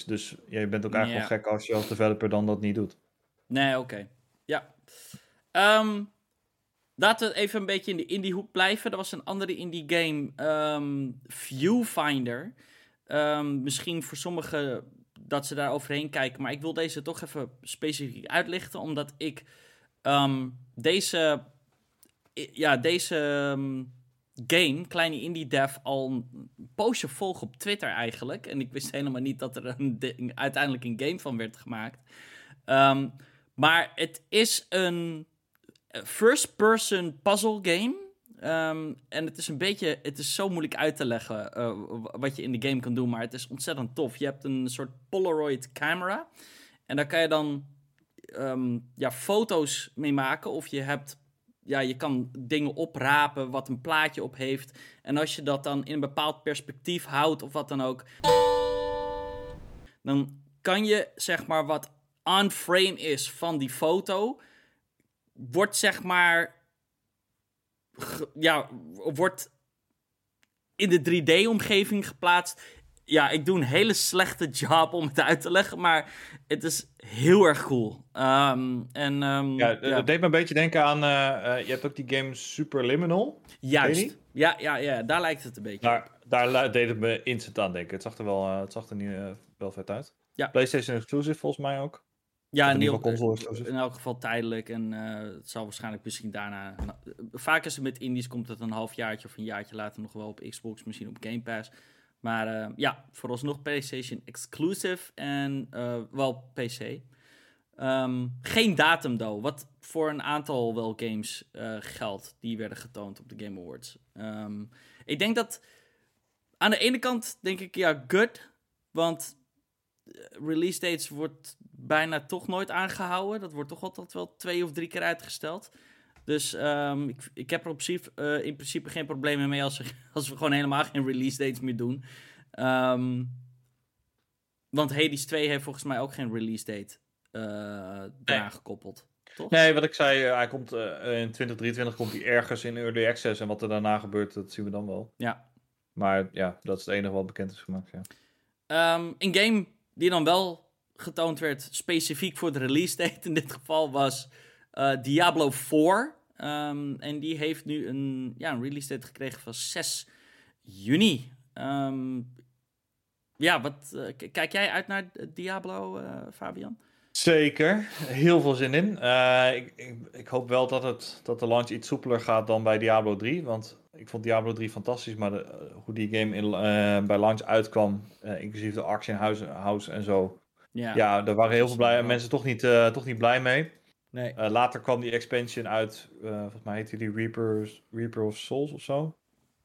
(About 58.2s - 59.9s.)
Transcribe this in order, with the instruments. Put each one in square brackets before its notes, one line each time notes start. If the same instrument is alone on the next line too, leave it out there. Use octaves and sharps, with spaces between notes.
[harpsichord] D4 B4